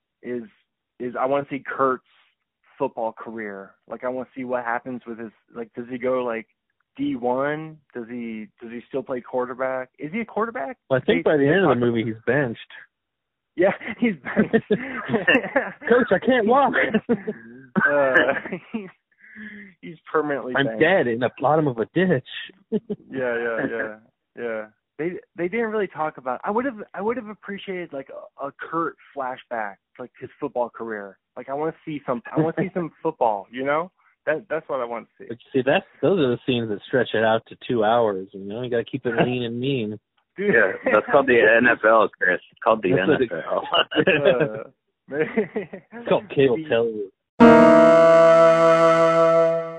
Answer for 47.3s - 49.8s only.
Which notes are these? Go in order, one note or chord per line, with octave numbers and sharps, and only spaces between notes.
E3 A#3 D#4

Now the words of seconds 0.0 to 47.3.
is is i want to see kurt's football career like i want to see what happens with his like does he go like d one does he does he still play quarterback is he a quarterback Well, I think by the end of the movie, he's benched. yeah he's benched. Coach, I can't walk. uh, he's, he's permanently I'm benched. dead in the bottom of a ditch. Yeah, yeah, yeah, yeah. They they didn't really talk about. I would have I would have appreciated like a, a Kurt flashback, like his football career. Like I want to see some. I want to see some football. You know, that that's what I want to see. But see, that's those are the scenes that stretch it out to two hours. You know, you got to keep it lean and mean. Dude. yeah that's called the NFL Chris it's called the That's what it- NFL uh, maybe, It's called cable television.